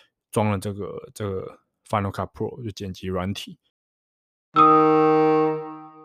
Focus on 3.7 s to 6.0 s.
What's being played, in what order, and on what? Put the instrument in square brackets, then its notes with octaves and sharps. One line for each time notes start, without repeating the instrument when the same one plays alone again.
[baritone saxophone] D#3 [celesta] D#6 E6